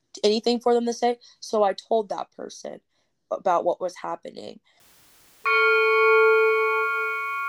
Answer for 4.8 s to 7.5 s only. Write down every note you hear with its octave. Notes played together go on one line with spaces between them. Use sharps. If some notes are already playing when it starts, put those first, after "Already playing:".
A4 C#6 F6 C#7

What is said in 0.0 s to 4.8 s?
anything for them to say. So I told that person about what was happening.